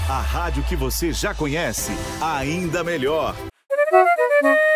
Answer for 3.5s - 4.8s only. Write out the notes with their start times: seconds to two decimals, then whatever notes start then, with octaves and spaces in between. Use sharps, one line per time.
3.70 C#5
3.78 D5
3.85 D#5
3.91 F#4 E5
4.04 F5
4.16 B4 D#5
4.28 D5
4.40 C#4 D#5